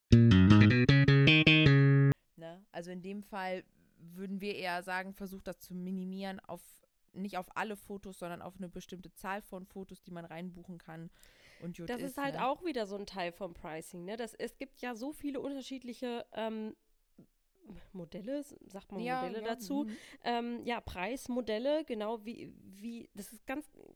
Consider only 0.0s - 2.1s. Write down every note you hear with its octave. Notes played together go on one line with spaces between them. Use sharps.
A#2
F#2
G#2
A#2
B2
C#3
C#3
D#3
D#3
C#3